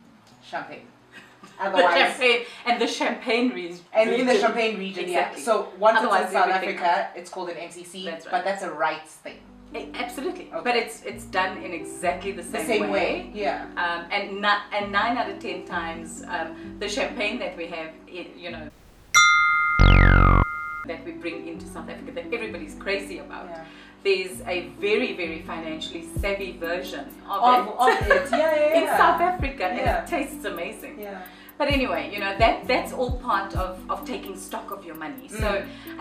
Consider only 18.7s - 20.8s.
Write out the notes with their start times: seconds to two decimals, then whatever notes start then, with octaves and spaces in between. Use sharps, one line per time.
19.15 D#6 F6 C7
19.79 F#1